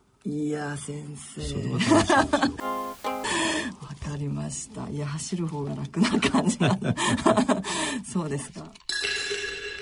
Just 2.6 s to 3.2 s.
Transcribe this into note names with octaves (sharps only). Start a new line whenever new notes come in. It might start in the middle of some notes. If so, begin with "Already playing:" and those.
Already playing: G#3 C4 F4
G#3 C4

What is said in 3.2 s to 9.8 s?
かりました。いや走る方が楽な感じそうですか